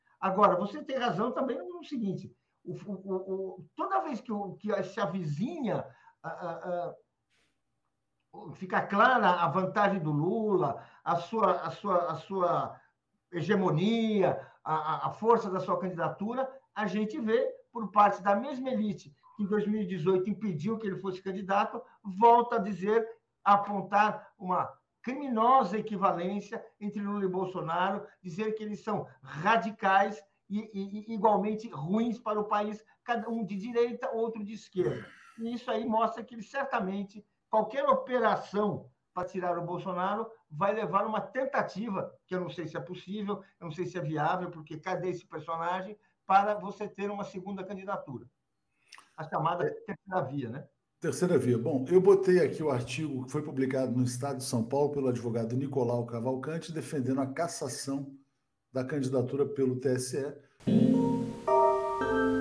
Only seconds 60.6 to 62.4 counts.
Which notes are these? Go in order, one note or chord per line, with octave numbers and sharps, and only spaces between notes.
B2 E3 G3 A3 A#3 C4
A#4
G4 D#5 E5 A#5 D6
G#1 C4 A4 E6 G6